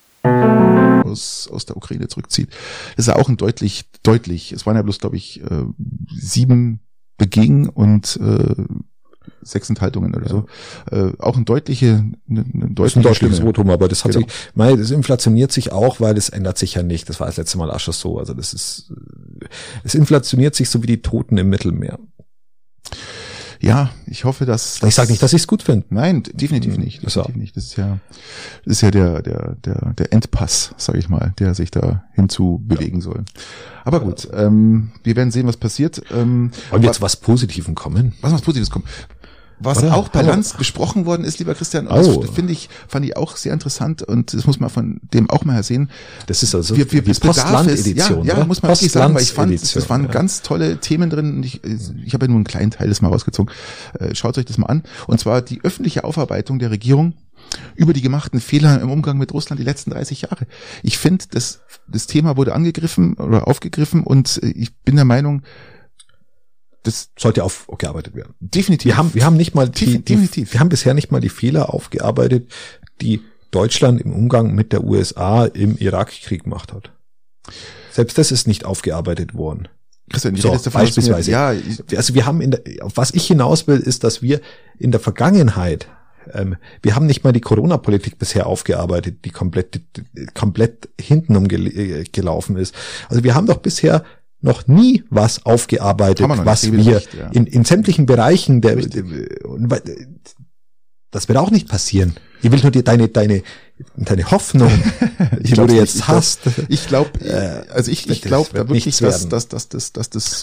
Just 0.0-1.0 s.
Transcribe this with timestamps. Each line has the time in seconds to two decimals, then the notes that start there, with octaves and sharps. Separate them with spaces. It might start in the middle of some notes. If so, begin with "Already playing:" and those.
0.24 B2
0.42 A3
0.59 F#3
0.76 C4